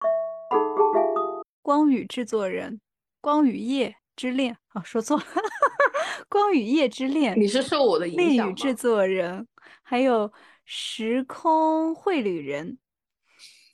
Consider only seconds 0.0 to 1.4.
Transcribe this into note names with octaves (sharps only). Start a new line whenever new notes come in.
E5 C#6
D#4 G#4 A4 F#5 B5
G4 G#4 G5 A5
F4 G4 E5 F5 G#5
D#6